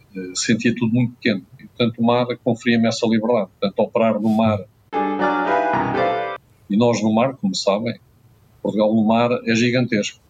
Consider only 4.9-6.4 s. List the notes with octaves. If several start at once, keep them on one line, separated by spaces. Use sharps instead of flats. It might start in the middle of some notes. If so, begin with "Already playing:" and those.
G3 D4 G#4 A4
F#3 D4 F#4 D5 G#5 F6
D#4 E4 G4 B4 F5 G#5
C2 F#2 B2 E3 A#5
G4 A4 B4 C5 D5 F5